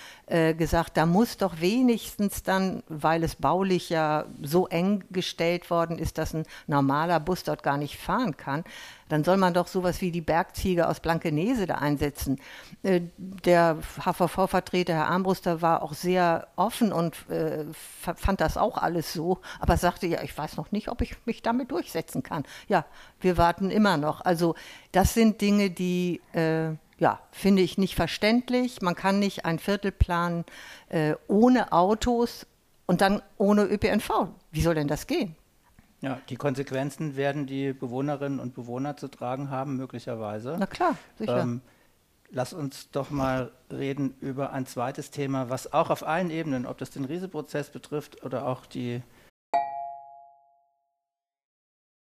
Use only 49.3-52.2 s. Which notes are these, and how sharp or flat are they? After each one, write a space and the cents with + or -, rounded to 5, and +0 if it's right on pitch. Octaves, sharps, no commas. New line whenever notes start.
F5 -15 G#5 +0